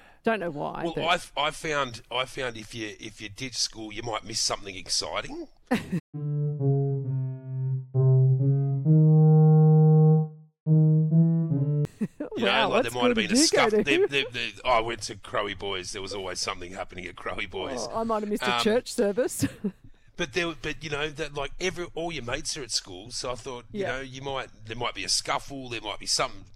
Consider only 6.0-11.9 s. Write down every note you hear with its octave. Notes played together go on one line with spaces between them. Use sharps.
D3
C#3
C3
C3
C#3
D#3
D#3
E3
C#3
D3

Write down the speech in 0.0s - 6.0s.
Don't know why. Well, I, I found I found if you if you ditch school, you might miss something exciting.